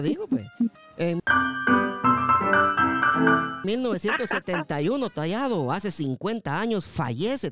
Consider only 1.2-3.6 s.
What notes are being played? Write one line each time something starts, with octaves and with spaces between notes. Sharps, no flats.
G6
C3 D6 F#6
G3 B3 D6 F#6
B2 C6 E6
D6
C6 E6
G3 D4
D6 F#6
C2 E6 G6
D6 F#6
C3 E3 A3
D6 F#6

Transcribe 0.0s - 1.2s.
digo, pues. En